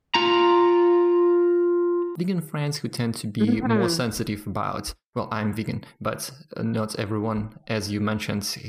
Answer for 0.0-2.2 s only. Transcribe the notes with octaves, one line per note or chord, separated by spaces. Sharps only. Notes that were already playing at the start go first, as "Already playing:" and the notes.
F4 A#5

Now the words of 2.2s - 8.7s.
vegan friends who tend to be mm-hmm. more sensitive about well i'm vegan but not everyone as you mentioned